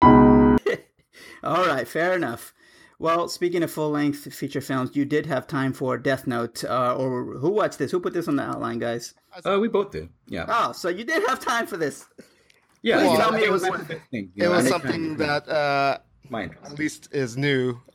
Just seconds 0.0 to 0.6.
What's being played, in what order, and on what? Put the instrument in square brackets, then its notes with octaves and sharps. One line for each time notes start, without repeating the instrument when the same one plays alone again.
[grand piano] C#2 B2 G#3 D#4 B5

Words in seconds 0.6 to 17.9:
All right, fair enough. Well, speaking of full length feature films, you did have time for Death Note. Uh, or who watched this? Who put this on the outline, guys? Uh, we both did. Yeah. Oh, so you did have time for this. yeah. please you tell me it was my one- thing, you It was something that uh, My at least is new